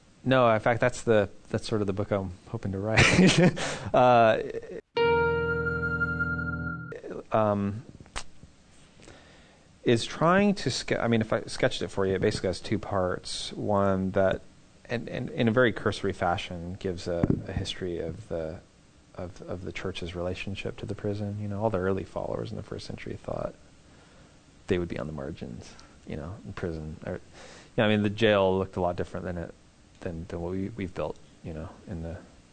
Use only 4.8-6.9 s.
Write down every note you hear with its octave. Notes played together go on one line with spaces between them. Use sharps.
E2 B2 D3 A#4 F6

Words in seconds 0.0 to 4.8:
no. In fact, that's the that's sort of the book I'm hoping to write. uh,